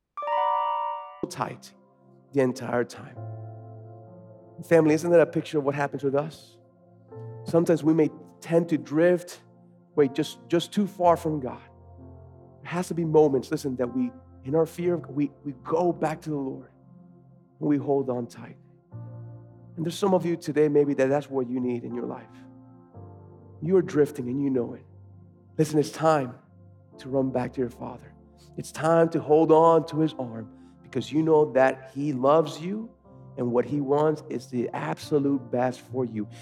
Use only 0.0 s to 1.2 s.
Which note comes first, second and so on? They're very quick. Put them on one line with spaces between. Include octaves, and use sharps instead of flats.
D6 D5 A#5 B5 F#5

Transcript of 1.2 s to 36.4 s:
tight the entire time. Family, isn't that a picture of what happens with us? Sometimes we may tend to drift, wait, just, just too far from God. There has to be moments, listen, that we, in our fear, we, we go back to the Lord and we hold on tight. And there's some of you today, maybe that that's what you need in your life. You are drifting and you know it. Listen, it's time to run back to your Father. It's time to hold on to His arm because you know that He loves you and what He wants is the absolute best for you.